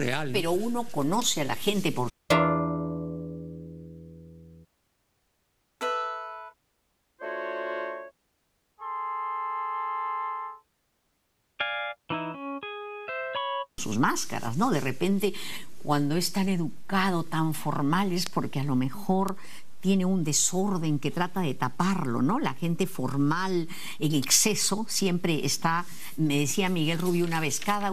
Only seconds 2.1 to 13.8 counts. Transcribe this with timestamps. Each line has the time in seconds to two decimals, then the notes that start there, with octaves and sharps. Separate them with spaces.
2.30 E2 D4 F4 E5 A#5
5.81 A4 B4 E5
7.20 A3 D4 F4 F#4 C5 C#5
8.80 G#4 A4 C6
11.60 D5 F5 G#5
12.10 E3 D#4 E4
12.34 C#4
12.63 G#4
13.08 C5 E5
13.35 C#5 B5 C#6